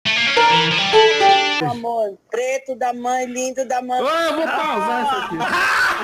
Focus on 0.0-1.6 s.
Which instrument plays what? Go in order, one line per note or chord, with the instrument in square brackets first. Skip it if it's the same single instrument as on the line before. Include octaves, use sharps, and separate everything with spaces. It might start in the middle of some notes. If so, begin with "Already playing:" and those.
[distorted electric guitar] A3
A#3
C#4
[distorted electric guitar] D4 [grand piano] A#4
[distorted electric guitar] E3
F3
G3
[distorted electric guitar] E4 [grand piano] A4
[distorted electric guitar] D4
[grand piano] G4
[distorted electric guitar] D4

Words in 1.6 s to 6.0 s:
meu amor. Preto da mãe, lindo da mãe. Ah, eu vou pausar isso aqui.